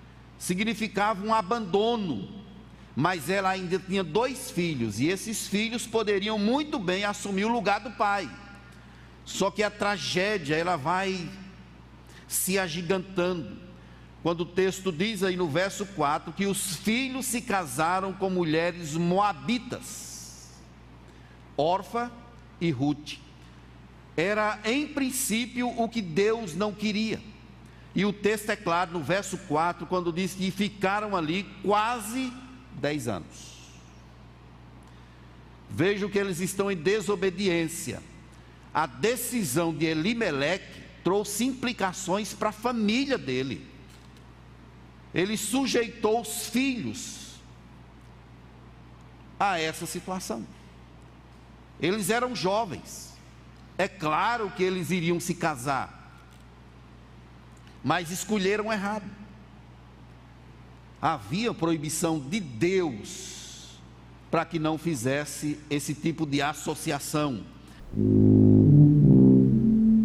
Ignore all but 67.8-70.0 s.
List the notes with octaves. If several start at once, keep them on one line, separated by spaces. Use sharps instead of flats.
G#1
D3
C2
A3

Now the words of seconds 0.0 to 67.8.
significava um abandono, mas ela ainda tinha dois filhos, e esses filhos poderiam muito bem assumir o lugar do pai. Só que a tragédia, ela vai se agigantando. Quando o texto diz aí no verso 4 que os filhos se casaram com mulheres moabitas, Orfa e Ruth. Era em princípio o que Deus não queria. E o texto é claro no verso 4, quando diz que ficaram ali quase 10 anos. Vejo que eles estão em desobediência. A decisão de Elimeleque trouxe implicações para a família dele. Ele sujeitou os filhos a essa situação. Eles eram jovens. É claro que eles iriam se casar. Mas escolheram errado. Havia proibição de Deus para que não fizesse esse tipo de associação.